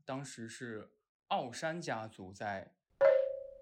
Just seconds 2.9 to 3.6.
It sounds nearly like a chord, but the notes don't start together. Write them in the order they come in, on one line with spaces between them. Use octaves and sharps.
C#5 D#5 C5